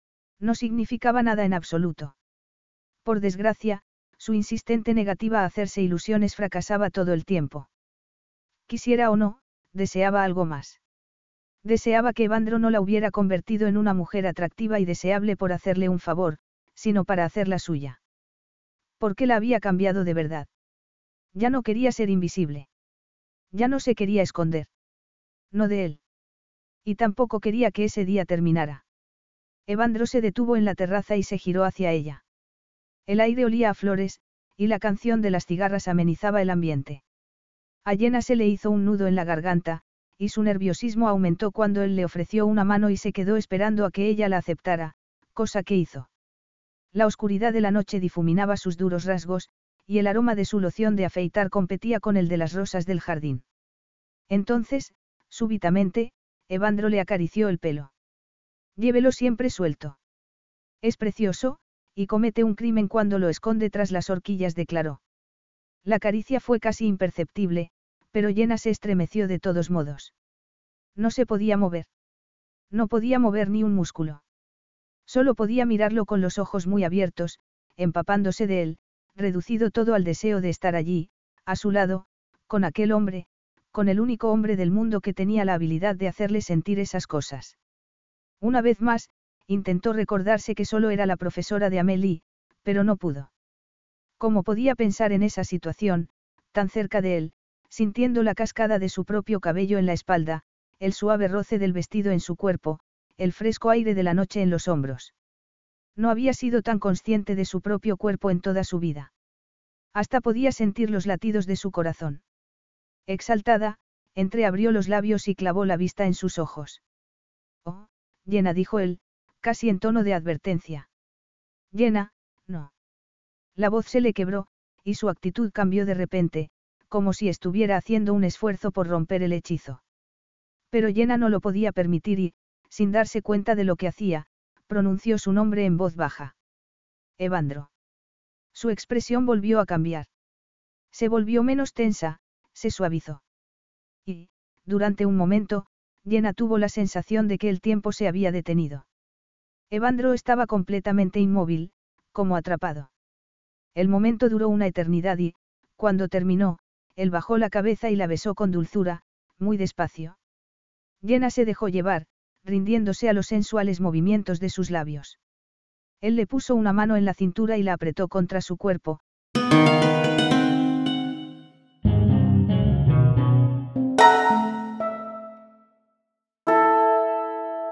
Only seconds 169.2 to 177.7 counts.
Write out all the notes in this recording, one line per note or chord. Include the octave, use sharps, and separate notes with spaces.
B3
D#3
F5
B4
B4
F#5
C4
F#5
D#2 G#2 G#3
G2 C3 C4
B2 F#3 G#3
C#2
B2 D#3
B2 C#4
C4
A4 E5 F#5 A#5
A3
E5
E4 A4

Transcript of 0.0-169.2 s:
No significaba nada en absoluto. Por desgracia, su insistente negativa a hacerse ilusiones fracasaba todo el tiempo. Quisiera o no, deseaba algo más. Deseaba que Evandro no la hubiera convertido en una mujer atractiva y deseable por hacerle un favor, sino para hacerla suya. ¿Por qué la había cambiado de verdad? Ya no quería ser invisible. Ya no se quería esconder. No de él. Y tampoco quería que ese día terminara. Evandro se detuvo en la terraza y se giró hacia ella. El aire olía a flores, y la canción de las cigarras amenizaba el ambiente. A Llena se le hizo un nudo en la garganta, y su nerviosismo aumentó cuando él le ofreció una mano y se quedó esperando a que ella la aceptara, cosa que hizo. La oscuridad de la noche difuminaba sus duros rasgos, y el aroma de su loción de afeitar competía con el de las rosas del jardín. Entonces, súbitamente, Evandro le acarició el pelo. Llévelo siempre suelto. Es precioso, y comete un crimen cuando lo esconde tras las horquillas, declaró. La caricia fue casi imperceptible, pero Llena se estremeció de todos modos. No se podía mover. No podía mover ni un músculo. Solo podía mirarlo con los ojos muy abiertos, empapándose de él, reducido todo al deseo de estar allí, a su lado, con aquel hombre, con el único hombre del mundo que tenía la habilidad de hacerle sentir esas cosas. Una vez más, intentó recordarse que solo era la profesora de Amélie, pero no pudo. ¿Cómo podía pensar en esa situación, tan cerca de él, sintiendo la cascada de su propio cabello en la espalda, el suave roce del vestido en su cuerpo, el fresco aire de la noche en los hombros. No había sido tan consciente de su propio cuerpo en toda su vida. Hasta podía sentir los latidos de su corazón. Exaltada, entreabrió los labios y clavó la vista en sus ojos. Oh, llena, dijo él, casi en tono de advertencia. Llena, no. La voz se le quebró, y su actitud cambió de repente, como si estuviera haciendo un esfuerzo por romper el hechizo. Pero Llena no lo podía permitir y, sin darse cuenta de lo que hacía, pronunció su nombre en voz baja. Evandro. Su expresión volvió a cambiar. Se volvió menos tensa, se suavizó. Y, durante un momento, Llena tuvo la sensación de que el tiempo se había detenido. Evandro estaba completamente inmóvil, como atrapado. El momento duró una eternidad y, cuando terminó, él bajó la cabeza y la besó con dulzura, muy despacio. Jenna se dejó llevar, rindiéndose a los sensuales movimientos de sus labios. Él le puso una mano en la cintura y la apretó contra su cuerpo,